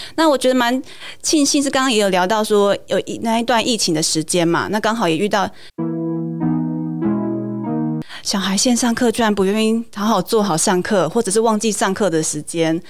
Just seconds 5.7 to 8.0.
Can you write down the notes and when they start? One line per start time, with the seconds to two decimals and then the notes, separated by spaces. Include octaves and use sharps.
5.78 E3 A#3 E4
6.40 E3 B3 D#4
7.01 B2 G#3 C#4 E4
7.63 D#3 A#3 D#4